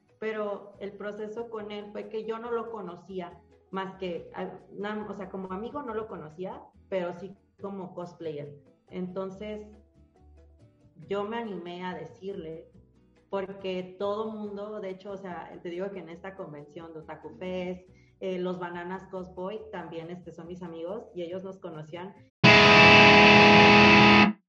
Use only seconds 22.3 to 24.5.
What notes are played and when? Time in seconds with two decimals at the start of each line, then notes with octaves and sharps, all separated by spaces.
22.44 G#3 E4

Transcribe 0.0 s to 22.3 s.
Pero el proceso con él fue que yo no lo conocía, más que, o sea, como amigo no lo conocía, pero sí como cosplayer. Entonces, yo me animé a decirle, porque todo mundo, de hecho, o sea, te digo que en esta convención de Otaku eh, los Bananas Cosboy también este, son mis amigos y ellos nos conocían